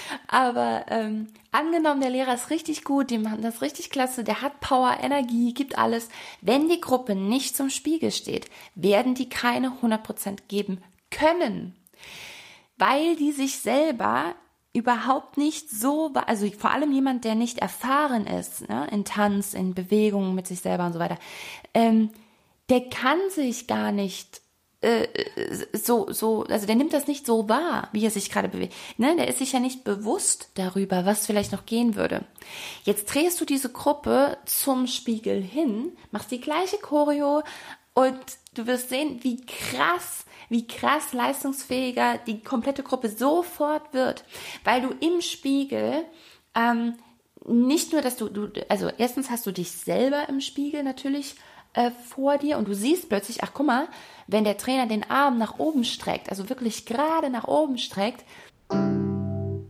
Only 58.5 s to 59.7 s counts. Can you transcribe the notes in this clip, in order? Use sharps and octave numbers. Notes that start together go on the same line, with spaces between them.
G2 C#3 G3 E4 G4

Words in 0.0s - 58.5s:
Aber ähm, angenommen, der Lehrer ist richtig gut, die machen das richtig klasse, der hat Power, Energie, gibt alles. Wenn die Gruppe nicht zum Spiegel steht, werden die keine 100% geben können. Weil die sich selber überhaupt nicht so, also vor allem jemand, der nicht erfahren ist, ne, in Tanz, in Bewegungen mit sich selber und so weiter, ähm, der kann sich gar nicht so, so, also der nimmt das nicht so wahr, wie er sich gerade bewegt. Ne? Der ist sich ja nicht bewusst darüber, was vielleicht noch gehen würde. Jetzt drehst du diese Gruppe zum Spiegel hin, machst die gleiche Choreo und du wirst sehen, wie krass, wie krass leistungsfähiger die komplette Gruppe sofort wird, weil du im Spiegel ähm, nicht nur, dass du, du, also erstens hast du dich selber im Spiegel natürlich äh, vor dir und du siehst plötzlich, ach guck mal, wenn der Trainer den Arm nach oben streckt, also wirklich gerade nach oben streckt,